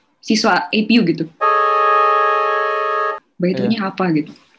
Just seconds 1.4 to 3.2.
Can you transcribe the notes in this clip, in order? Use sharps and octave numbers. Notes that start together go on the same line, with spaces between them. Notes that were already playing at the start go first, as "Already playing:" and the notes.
G#4 A4 C#5 D#5 G#5